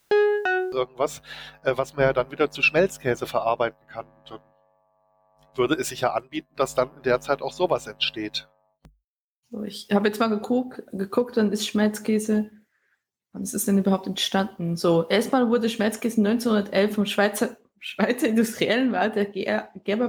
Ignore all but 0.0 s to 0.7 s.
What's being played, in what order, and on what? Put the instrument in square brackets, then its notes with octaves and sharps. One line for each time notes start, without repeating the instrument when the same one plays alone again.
[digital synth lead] G#4
F#4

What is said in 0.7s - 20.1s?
irgendwas, äh, was man ja dann wieder zu Schmelzkäse verarbeiten kann. Und dann würde es sich ja anbieten, dass dann in der Zeit auch sowas entsteht. So, ich habe jetzt mal geguckt, geguckt und ist Schmelzkäse, wann ist es denn überhaupt entstanden? So, erstmal wurde Schmelzkäse 1911 vom Schweizer Schweizer Industriellen war der Gerber